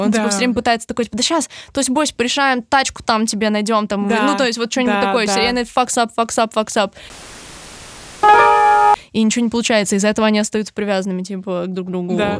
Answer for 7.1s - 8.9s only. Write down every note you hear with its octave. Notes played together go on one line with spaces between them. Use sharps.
G#4
G#5
A#4
D5